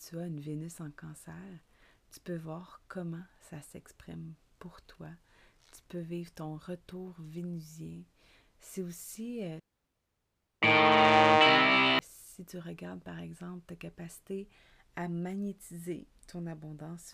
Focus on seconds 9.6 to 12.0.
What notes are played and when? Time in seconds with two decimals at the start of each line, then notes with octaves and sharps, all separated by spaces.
10.64 A2 D#3
11.42 C3 E4